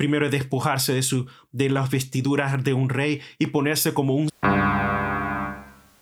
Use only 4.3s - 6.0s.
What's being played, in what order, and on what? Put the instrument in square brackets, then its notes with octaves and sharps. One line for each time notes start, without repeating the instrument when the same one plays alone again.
[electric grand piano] C#2 G2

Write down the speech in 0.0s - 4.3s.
primero en despojarse de, su, de las vestiduras de un rey y ponerse como un